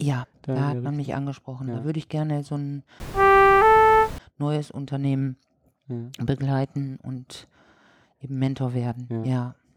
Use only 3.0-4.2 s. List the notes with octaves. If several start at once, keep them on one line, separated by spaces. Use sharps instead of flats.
G4
A4